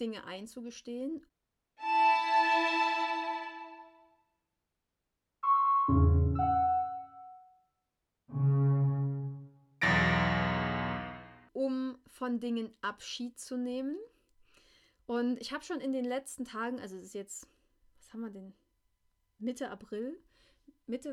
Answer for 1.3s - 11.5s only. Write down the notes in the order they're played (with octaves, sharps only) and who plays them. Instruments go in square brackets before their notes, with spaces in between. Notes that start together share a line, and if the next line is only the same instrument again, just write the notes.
[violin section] E4 A5
[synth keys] C6 C#6 E6
E2 G#2 C#3 C#4
F#5 E6
[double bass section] C#3
[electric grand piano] B1 E2 A6 A#6 D7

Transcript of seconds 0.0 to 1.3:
Dinge einzugestehen,